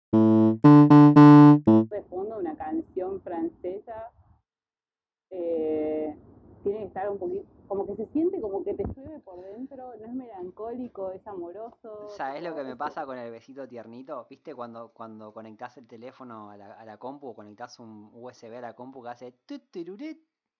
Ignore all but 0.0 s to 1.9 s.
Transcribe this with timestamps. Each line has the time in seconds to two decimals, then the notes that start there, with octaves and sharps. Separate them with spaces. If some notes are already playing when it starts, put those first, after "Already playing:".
0.13 A2
0.64 D3
0.90 D3
1.16 D3
1.67 A2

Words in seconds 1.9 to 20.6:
de fondo una canción francesa eh, tiene que estar un poquito, como que se siente como que te llueve por dentro, no es melancólico, es amoroso. ¿Sabes lo que me es- pasa con el besito tiernito? ¿Viste cuando, cuando conectás el teléfono a la, a la compu o conectás un USB a la compu que hace tut, tururit?